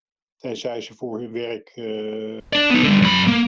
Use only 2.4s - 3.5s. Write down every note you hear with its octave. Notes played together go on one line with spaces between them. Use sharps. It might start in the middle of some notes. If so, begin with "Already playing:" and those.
D4 D5
B3 D#4
D3 G3
F#2 B5
A#3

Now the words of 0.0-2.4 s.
Tenzij ze voor hun werk